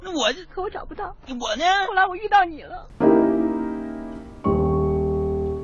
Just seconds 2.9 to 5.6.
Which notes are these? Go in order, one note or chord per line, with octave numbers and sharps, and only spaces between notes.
A#3 C#4 D#4 E4 G4 A#4
D#1 C#6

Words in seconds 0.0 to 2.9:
那我可我找不到。我呢？后来我遇到你了。